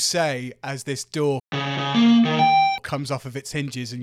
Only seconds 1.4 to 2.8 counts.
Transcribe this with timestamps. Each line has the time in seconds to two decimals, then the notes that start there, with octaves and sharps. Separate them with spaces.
1.53 C#3
1.78 C#3
1.94 A#3
2.25 D#3
2.39 G5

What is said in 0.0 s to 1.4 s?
say as this door